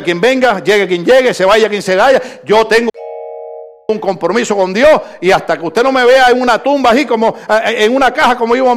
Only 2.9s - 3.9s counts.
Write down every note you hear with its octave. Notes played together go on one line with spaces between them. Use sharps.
A#4 C#5 D#5 E5 F#5 G#5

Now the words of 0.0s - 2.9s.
quien venga, llegue quien llegue, se vaya quien se vaya. Yo tengo